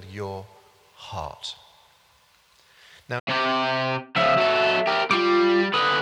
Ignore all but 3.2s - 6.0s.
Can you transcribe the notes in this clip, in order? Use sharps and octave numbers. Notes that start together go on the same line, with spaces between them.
C3 G4
C#3 F3 E5
F#3 A4
G4 A#4
G3 F4 D6
D3 B4 D#6